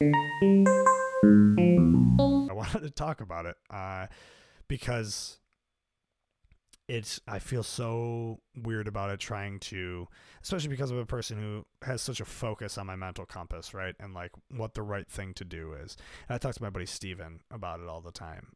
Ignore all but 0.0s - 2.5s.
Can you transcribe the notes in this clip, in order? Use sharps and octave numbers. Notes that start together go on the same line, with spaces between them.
D3
A#5
G3
C5
C5
G#2
F3
E2
B1
C#4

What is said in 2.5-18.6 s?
i wanted to talk about it uh because it's I feel so weird about it trying to especially because of a person who has such a focus on my mental compass, right? And like what the right thing to do is. And I talk to my buddy Steven about it all the time.